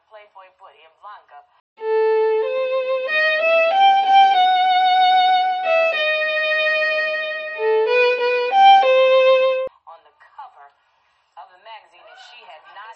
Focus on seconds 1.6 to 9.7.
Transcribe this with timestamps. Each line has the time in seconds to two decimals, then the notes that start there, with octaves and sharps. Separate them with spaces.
1.81 A4
2.45 C5
3.09 D#5
3.42 E5
3.73 G5
4.06 G5
4.37 F#5
5.65 E5
5.97 D#5
7.56 A4
7.88 B4
8.21 B4
8.53 G5
8.85 C5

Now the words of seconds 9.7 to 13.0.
on the cover of the magazine, and she had not.